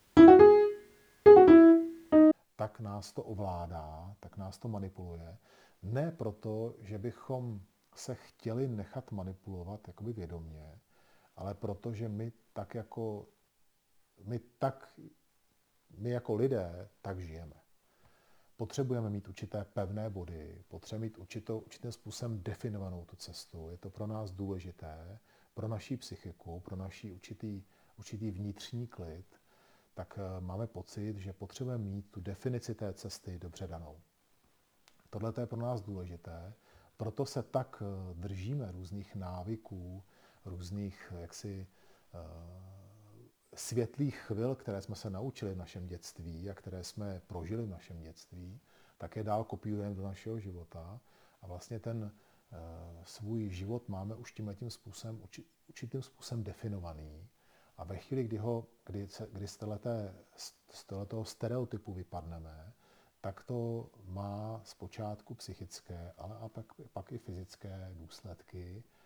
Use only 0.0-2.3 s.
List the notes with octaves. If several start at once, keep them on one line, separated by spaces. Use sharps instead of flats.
E4
F#4
G#4
G#4
F#4
E4
D#4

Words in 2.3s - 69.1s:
tak nás to ovládá, tak nás to manipuluje. Ne proto, že bychom se chtěli nechat manipulovat jakoby vědomně, ale proto, že my tak jako, my tak, my jako lidé tak žijeme potřebujeme mít určité pevné body, potřebujeme mít určitou, určitým způsobem definovanou tu cestu. Je to pro nás důležité, pro naší psychiku, pro naší určitý, určitý vnitřní klid, tak eh, máme pocit, že potřebujeme mít tu definici té cesty dobře danou. Tohle je pro nás důležité, proto se tak eh, držíme různých návyků, různých eh, jaksi světlých chvil, které jsme se naučili v našem dětství a které jsme prožili v našem dětství, také dál kopírujeme do našeho života a vlastně ten uh, svůj život máme už tím tím způsobem, určitým způsobem definovaný. A ve chvíli, kdy, ho, kdy, se, kdy z, téhleté, z tohoto stereotypu vypadneme, tak to má zpočátku psychické, ale a pak, pak i fyzické důsledky.